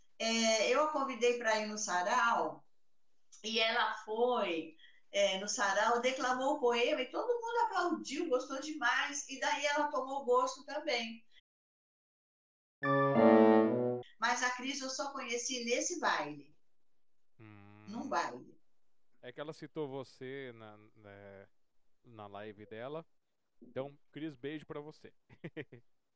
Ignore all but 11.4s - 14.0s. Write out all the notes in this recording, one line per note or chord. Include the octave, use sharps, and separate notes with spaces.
C#3 D6 A6
A2 A#3 D5 F5
B2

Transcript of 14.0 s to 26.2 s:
Mas a Cris eu só conheci nesse baile. Hum. Num baile. É que ela citou você na, na, né, na live dela. Então, Cris, beijo para você.